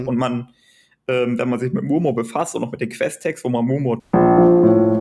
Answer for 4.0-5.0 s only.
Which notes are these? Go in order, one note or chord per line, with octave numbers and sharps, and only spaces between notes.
A#1
F3
A2